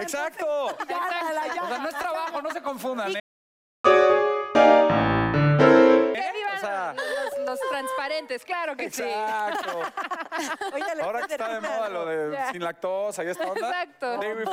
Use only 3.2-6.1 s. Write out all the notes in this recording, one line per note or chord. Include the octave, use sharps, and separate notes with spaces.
F#4 G#4 C#5 D5 D6 D#6
G#4
A#3 D#4 G4 D5 F5 G#5
A1
D3
C4 E4 A4 A#4 C5 C#5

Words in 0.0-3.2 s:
Exacto. entonces, ya, la, la, ya. O sea, no es trabajo, no se confundan, Y ¿eh?